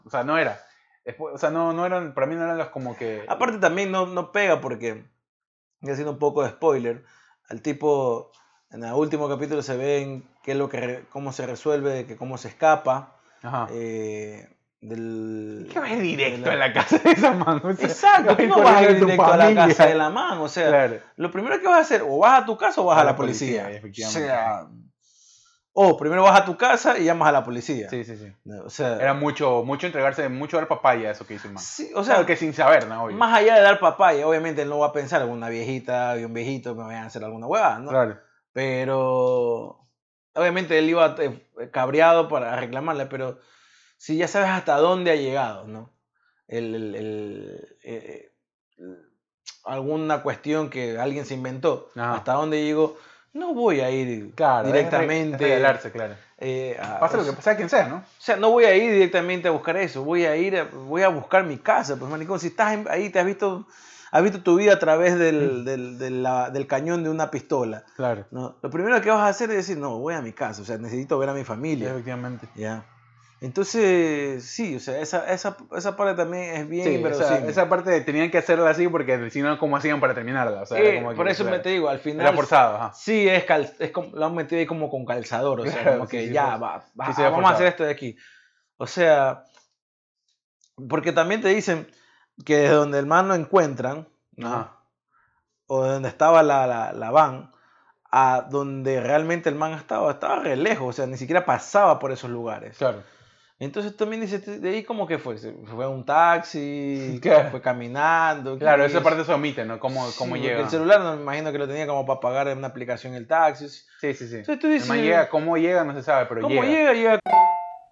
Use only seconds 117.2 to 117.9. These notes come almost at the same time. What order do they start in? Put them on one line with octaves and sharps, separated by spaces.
F#5 F5 A5